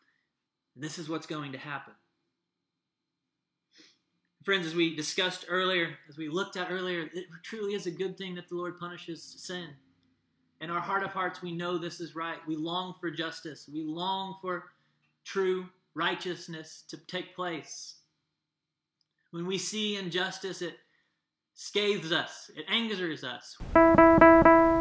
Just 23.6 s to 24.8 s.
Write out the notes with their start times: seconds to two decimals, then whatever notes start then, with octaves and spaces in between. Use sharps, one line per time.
23.76 E4
23.98 E4
24.21 E4
24.45 E4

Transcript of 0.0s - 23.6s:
And this is what's going to happen. Friends, as we discussed earlier, as we looked at earlier, it truly is a good thing that the Lord punishes sin. In our heart of hearts, we know this is right. We long for justice. We long for true righteousness to take place. When we see injustice, it scathes us, it angers us.